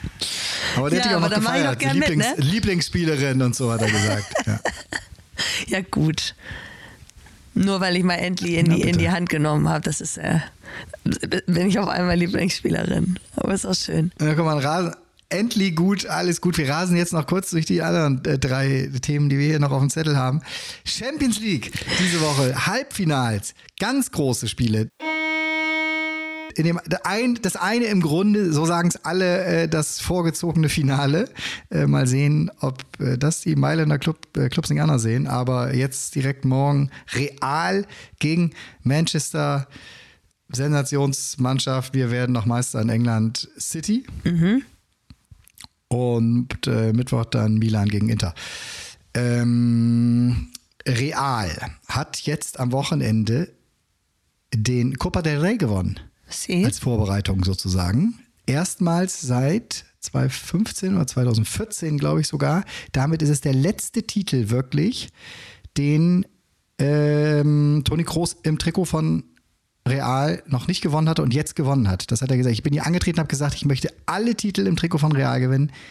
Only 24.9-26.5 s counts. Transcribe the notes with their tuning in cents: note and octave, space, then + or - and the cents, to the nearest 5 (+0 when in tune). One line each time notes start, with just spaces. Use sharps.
D#4 +20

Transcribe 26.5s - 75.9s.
In dem, ein, das eine im Grunde, so sagen es alle, äh, das vorgezogene Finale. Äh, mal sehen, ob äh, das die Mailänder Club, äh, Clubs nicht anders sehen. Aber jetzt direkt morgen Real gegen Manchester. Sensationsmannschaft. Wir werden noch Meister in England City. Und äh, Mittwoch dann Milan gegen Inter. Ähm, Real hat jetzt am Wochenende den Copa del Rey gewonnen. Sie? Als Vorbereitung sozusagen. Erstmals seit 2015 oder 2014, glaube ich sogar. Damit ist es der letzte Titel wirklich, den ähm, Toni Kroos im Trikot von Real noch nicht gewonnen hatte und jetzt gewonnen hat. Das hat er gesagt. Ich bin hier angetreten, habe gesagt, ich möchte alle Titel im Trikot von Real gewinnen.